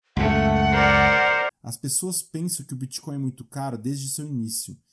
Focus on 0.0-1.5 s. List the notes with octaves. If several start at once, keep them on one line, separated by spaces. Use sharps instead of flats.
C#2 F#2 A3 F#5
A#4 C5 D5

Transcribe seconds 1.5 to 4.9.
As pessoas pensam que o Bitcoin é muito caro desde seu início.